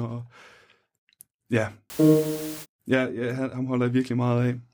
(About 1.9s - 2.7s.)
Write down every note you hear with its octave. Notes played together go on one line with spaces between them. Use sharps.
D#3